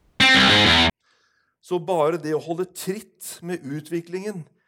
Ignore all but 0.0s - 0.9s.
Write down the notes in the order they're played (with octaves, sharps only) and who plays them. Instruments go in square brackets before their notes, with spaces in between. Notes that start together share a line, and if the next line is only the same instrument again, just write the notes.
[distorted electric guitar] C4
C2
G#2
E2